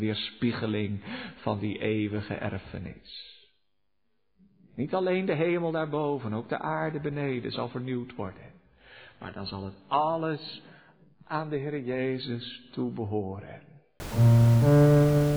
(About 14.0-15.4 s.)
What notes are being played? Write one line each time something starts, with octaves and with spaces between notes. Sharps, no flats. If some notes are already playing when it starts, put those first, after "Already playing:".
A#2
D3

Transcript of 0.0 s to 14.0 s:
weerspiegeling van die eeuwige erfenis. Niet alleen de hemel daarboven, ook de aarde beneden zal vernieuwd worden. Maar dan zal het alles aan de Heer Jezus toebehoren.